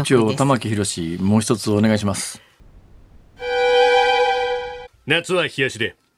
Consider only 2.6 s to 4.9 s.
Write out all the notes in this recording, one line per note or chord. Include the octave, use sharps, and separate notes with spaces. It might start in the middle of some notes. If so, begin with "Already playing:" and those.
B4 G5 G#5